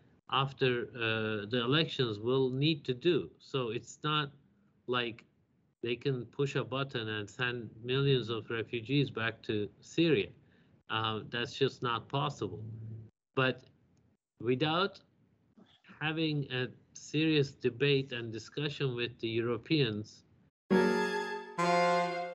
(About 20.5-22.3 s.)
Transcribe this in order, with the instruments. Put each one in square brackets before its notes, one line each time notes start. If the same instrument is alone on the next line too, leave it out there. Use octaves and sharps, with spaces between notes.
[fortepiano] F#3 A#3 [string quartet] G#4 A5 G#6
[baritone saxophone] F3 [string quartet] F#4 C5 F5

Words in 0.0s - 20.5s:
after uh, the elections will need to do. So it's not like they can push a button and send millions of refugees back to Syria. Uh, that's just not possible. But without having a serious debate and discussion with the Europeans